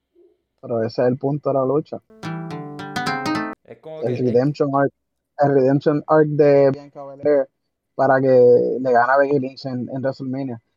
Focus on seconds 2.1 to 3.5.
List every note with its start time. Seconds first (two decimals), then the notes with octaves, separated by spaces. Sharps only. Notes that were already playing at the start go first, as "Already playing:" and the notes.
Already playing: A3
2.23 E3 G3
2.50 D3
2.79 G3
2.96 B3
3.06 C#3 C4
3.26 D#4
3.35 A3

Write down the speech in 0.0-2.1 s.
Pero ese es el punto de la lucha.